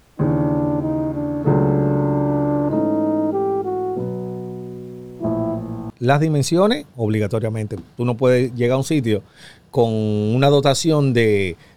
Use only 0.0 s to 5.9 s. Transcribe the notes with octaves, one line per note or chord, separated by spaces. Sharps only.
D#2 C#3 E3 D4
D#4
D4
C#2 C#3 F#3 A3 D4
G#2 E3 A3 C#4 D#4
G4
F#4
B2 F#3 B3
A#1 A2 E3 E4